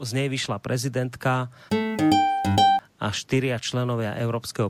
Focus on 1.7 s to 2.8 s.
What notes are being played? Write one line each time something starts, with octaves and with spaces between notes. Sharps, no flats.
A3
D#3
G5
G2
G5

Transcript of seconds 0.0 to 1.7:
Z nej vyšla prezidentka